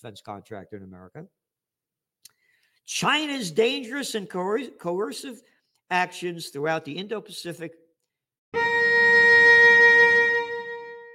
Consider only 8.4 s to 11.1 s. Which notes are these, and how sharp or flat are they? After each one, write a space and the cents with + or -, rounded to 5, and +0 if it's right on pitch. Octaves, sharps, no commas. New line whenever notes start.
A#4 +15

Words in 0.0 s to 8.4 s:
defense contractor in America. China's dangerous and coer- coercive actions throughout the Indo Pacific,